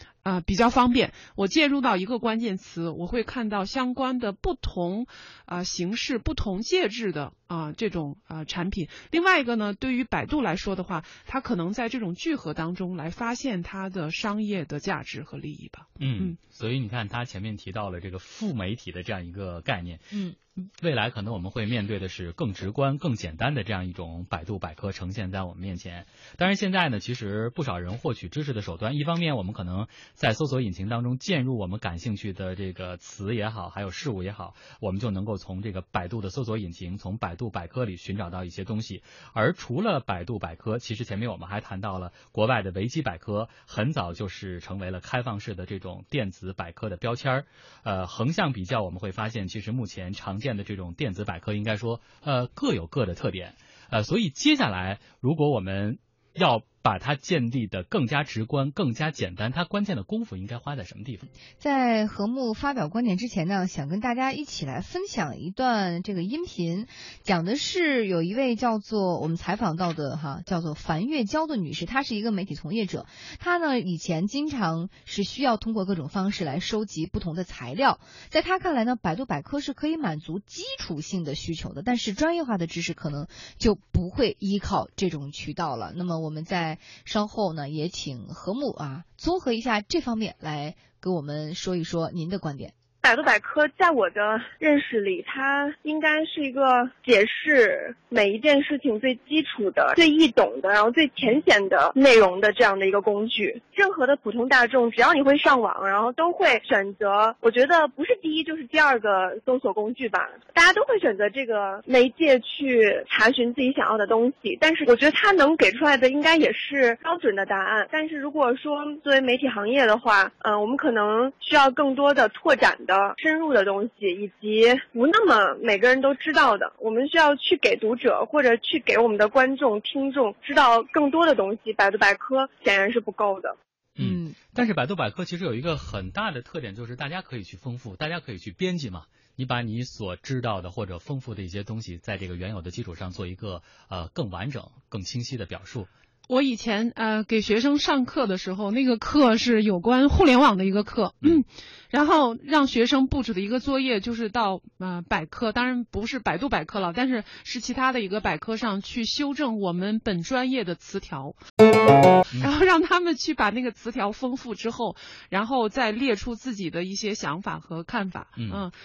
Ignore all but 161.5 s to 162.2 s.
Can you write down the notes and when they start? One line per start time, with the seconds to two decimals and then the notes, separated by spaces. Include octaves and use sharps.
161.59 A3
161.73 A3
161.88 C#3
162.03 F#3